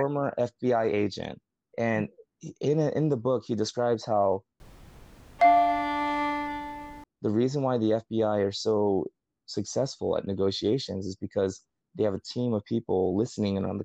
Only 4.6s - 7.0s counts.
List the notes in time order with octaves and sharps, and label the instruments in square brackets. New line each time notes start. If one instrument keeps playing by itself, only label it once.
[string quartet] D4 [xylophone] F5